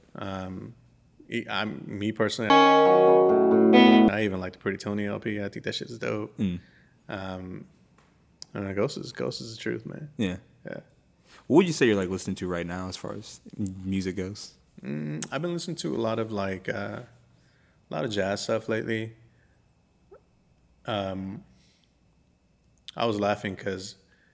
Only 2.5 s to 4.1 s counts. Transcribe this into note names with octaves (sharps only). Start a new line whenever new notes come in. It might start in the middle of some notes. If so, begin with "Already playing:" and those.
Already playing: D#3 C#4
F#3
C#3
A2
A2
B2 B3
A2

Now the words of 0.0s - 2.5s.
Um, I'm me personally.